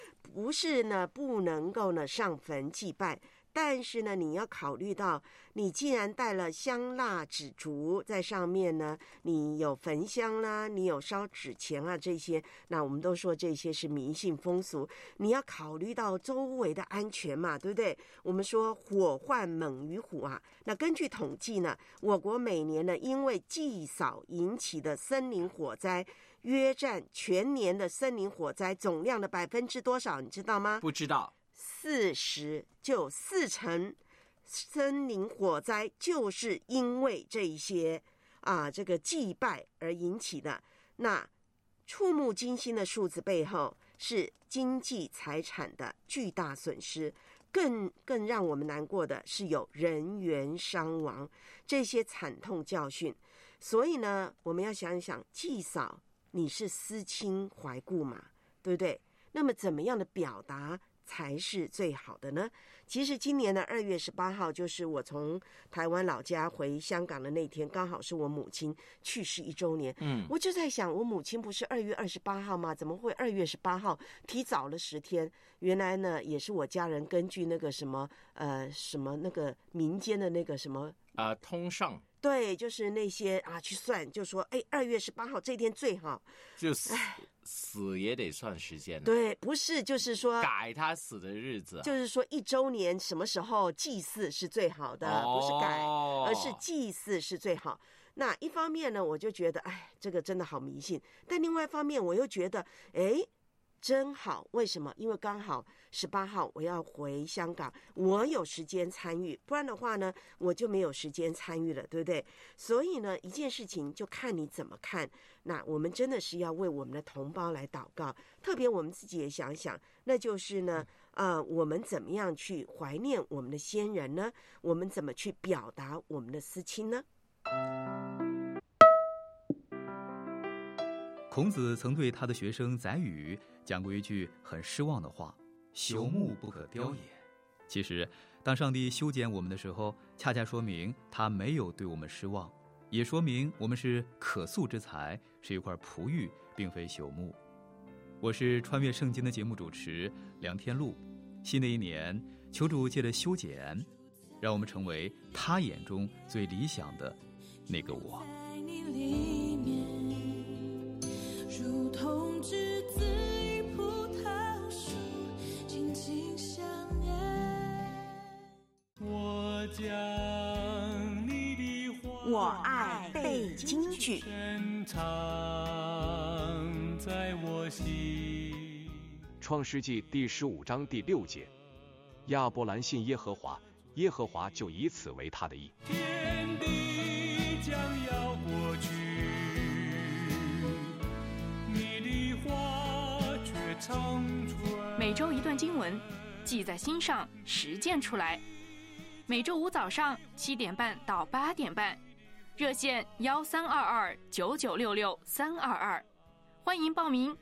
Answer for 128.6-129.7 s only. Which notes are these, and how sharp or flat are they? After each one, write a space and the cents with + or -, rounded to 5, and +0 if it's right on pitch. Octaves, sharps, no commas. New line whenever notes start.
E5 -35